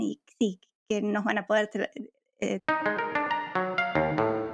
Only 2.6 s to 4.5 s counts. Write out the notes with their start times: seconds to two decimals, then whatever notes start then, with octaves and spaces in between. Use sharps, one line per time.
2.69 D#4
2.86 G#3
2.99 A#4
3.15 D4
3.31 A#5
3.55 F#3
3.78 F5
3.95 D#2
4.18 A2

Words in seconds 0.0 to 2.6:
y sí, nos van a poder eh,